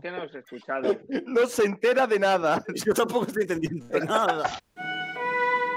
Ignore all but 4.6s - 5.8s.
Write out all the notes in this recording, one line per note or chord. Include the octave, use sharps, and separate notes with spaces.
F#5
B4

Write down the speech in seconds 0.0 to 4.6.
que no os he escuchado. No se entera de nada. Yo tampoco estoy entendiendo nada.